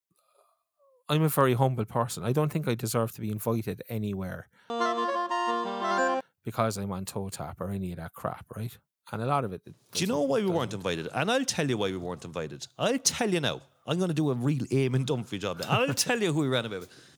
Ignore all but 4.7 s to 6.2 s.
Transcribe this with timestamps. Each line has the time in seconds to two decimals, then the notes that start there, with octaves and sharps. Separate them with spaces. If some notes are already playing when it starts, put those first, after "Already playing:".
Already playing: A#3
4.80 F4 F5
4.85 E5
4.97 F4
5.08 C#5
5.14 F4
5.30 F4 A#5
5.47 A#3
5.65 G3
5.80 F4 E5
5.90 F5
5.97 C4 G5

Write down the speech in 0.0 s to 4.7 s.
I'm a very humble person. I don't think I deserve to be invited anywhere